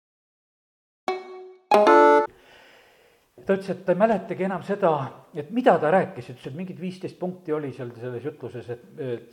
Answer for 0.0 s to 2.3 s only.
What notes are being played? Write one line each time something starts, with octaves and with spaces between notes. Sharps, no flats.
F#4
G#3 G#5
D4 F4 A4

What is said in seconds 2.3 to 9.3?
Äh, ta ütles, et ta ei mäletagi enam seda, et mida ta rääkis, ütles, et mingid viisteist punkti oli seal selles jutluses, et, et